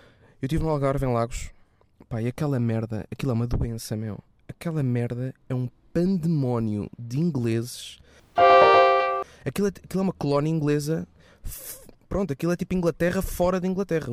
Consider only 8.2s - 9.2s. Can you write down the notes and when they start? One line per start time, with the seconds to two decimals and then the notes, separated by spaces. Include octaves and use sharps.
8.38 G4 C5 F5
8.50 C5 F5
8.62 A#4 D5
8.74 C5 F5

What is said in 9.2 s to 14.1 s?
Aquilo é, aquilo é uma colónia inglesa. Pronto, aquilo é tipo Inglaterra fora de Inglaterra.